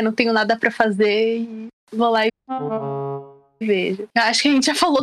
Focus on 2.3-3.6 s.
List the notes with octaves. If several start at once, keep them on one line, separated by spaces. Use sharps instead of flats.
C4
D3
A3
C#3